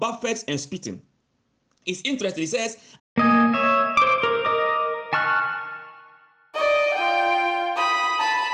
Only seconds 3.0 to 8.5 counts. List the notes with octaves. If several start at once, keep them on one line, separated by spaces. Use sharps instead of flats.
A#3 D#5 G#5
C#5 E5
C5 D6
A#4
A#4 D#5 D6
G#5 A5 C#6 F6 F#6
D5 D#5
F4 G5
B5 D#6
A5 B5